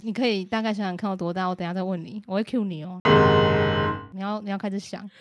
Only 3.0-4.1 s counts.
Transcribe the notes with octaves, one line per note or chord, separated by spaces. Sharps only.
F#1 G#2 C3 D#3